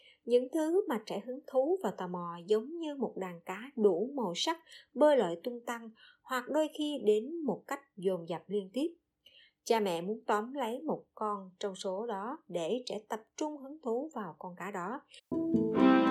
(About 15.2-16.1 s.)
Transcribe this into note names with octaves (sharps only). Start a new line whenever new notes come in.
E4
A3
G3 C4 E4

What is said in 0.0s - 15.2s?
Những thứ mà trẻ hứng thú và tò mò giống như một đàn cá đủ màu sắc bơi lội tung tăng hoặc đôi khi đến một cách dồn dập liên tiếp cha mẹ muốn tóm lấy một con trong số đó để trẻ tập trung hứng thú vào con cá đó.